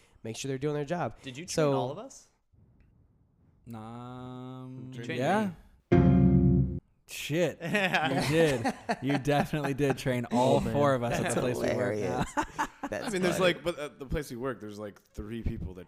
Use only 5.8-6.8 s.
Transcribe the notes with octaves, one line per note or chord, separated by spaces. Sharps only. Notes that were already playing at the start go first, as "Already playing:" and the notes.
C#2 F#2 C3 F3